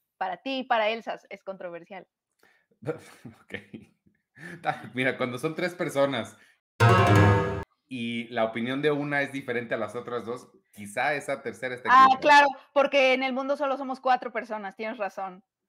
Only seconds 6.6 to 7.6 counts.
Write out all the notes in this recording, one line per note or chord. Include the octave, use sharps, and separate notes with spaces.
A#2
F#3
C3
G#2
E2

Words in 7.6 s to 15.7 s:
y la opinión de una es diferente a las otras dos, quizá esa tercera esté Ah, claro, porque en el mundo solo somos cuatro personas, tienes razón.